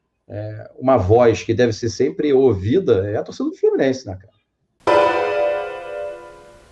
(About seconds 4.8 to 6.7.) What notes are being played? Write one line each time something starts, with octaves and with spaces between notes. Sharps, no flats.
F4 G#4 B4 C5 D5 F#5